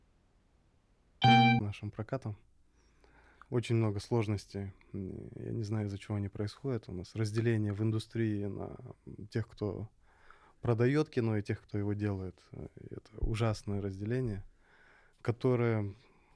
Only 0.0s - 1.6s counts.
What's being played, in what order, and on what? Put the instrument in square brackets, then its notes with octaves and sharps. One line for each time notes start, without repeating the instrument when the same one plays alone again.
[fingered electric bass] B2 A#3 [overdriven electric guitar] G5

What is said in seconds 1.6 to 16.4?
нашим прокатом. Очень много сложностей. Я не знаю, из-за чего они происходят. У нас разделение в индустрии на тех, кто продает кино, и тех, кто его делает. Это ужасное разделение, которое,